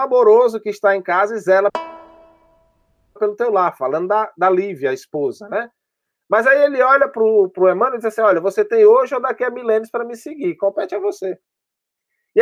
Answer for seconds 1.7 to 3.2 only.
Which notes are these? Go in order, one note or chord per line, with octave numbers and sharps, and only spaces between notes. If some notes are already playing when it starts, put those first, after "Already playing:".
E4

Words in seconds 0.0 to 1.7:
amoroso que está em casa e zela